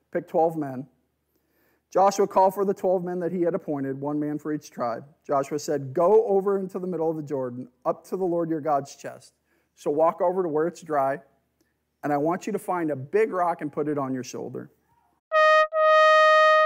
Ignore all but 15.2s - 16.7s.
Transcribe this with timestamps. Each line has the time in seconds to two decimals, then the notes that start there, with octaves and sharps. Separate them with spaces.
15.33 D#5
15.74 D#5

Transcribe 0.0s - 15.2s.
pick 12 men Joshua called for the 12 men that he had appointed, one man for each tribe. Joshua said, Go over into the middle of the Jordan, up to the Lord your God's chest. So walk over to where it's dry, and I want you to find a big rock and put it on your shoulder.